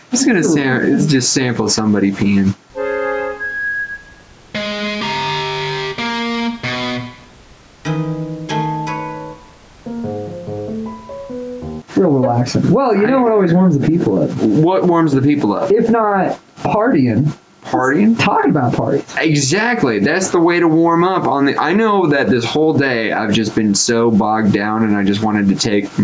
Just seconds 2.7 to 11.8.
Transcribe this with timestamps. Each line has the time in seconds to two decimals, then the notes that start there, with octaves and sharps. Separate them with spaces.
2.74 C#4 G#4 C5 A5
3.37 G#6
4.55 G#3
5.02 G4 A#5
5.99 A#3
6.64 B2
7.85 D#3 E3
8.49 D#3 A3 G#5 C6
8.87 B4 C#5
9.86 A#3
10.04 G#2
10.27 F3
10.47 G#2
10.68 A3
10.86 B5
11.09 C#5
11.29 B3
11.62 D#2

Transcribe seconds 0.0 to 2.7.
Just gonna sam- it's just sample somebody peeing.